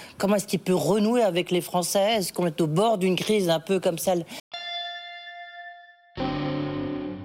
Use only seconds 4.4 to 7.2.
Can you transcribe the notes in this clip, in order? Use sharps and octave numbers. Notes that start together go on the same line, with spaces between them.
F5 A6
G1 F#3 C4 D4